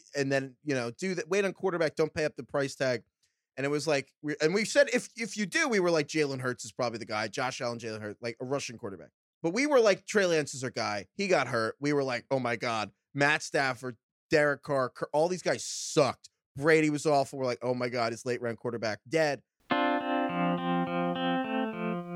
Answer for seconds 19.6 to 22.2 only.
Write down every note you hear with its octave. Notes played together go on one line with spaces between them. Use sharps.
C4 D4 F4
C4
F3
C4
F3
C4
A3
F3